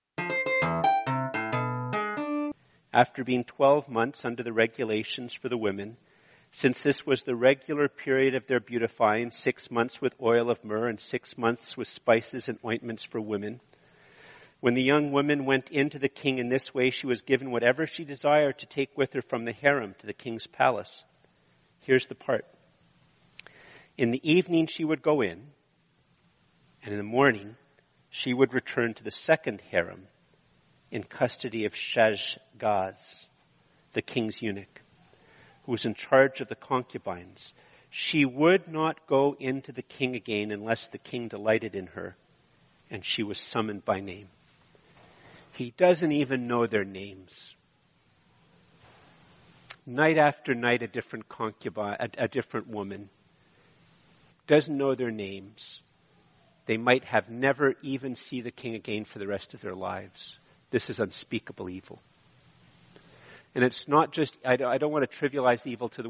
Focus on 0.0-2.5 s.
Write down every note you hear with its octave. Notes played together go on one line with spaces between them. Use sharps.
F3
C5
C5
E2
G5
C3
A2
B2
G#3
D4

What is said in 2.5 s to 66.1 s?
after being 12 months under the regulations for the women, since this was the regular period of their beautifying, six months with oil of myrrh and six months with spices and ointments for women, when the young woman went in to the king in this way, she was given whatever she desired to take with her from the harem to the king's palace. Here's the part. In the evening she would go in, and in the morning she would return to the second harem in custody of Shaashgaz, the king's eunuch, who was in charge of the concubines. She would not go into the king again unless the king delighted in her, and she was summoned by name. He doesn't even know their names. Night after night, a different concubine, a, a different woman. Doesn't know their names. They might have never even see the king again for the rest of their lives. This is unspeakable evil. And it's not just, I don't, I don't want to trivialize the evil to the